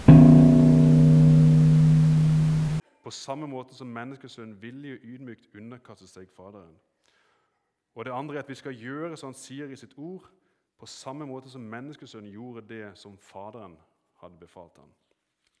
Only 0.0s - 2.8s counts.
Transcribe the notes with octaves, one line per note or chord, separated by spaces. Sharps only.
D#3 B3 C#4